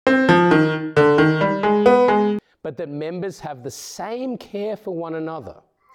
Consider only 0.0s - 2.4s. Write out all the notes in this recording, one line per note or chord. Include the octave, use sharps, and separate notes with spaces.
C4
F3
D#3
D3
D#3
G3
G#3
B3
G#3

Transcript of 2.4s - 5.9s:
but that members have the same care for one another.